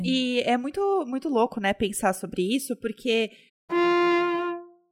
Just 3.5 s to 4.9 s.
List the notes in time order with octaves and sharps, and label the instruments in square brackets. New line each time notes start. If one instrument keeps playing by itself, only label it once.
[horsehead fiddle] F4